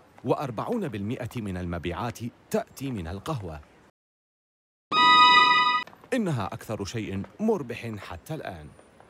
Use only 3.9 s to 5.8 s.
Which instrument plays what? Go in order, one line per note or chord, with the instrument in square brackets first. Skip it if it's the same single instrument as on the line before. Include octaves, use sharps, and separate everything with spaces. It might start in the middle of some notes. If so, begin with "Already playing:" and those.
[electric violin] B5 D#6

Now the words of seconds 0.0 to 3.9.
وأربعون بالمئة من المبيعات تأتي من القهوة.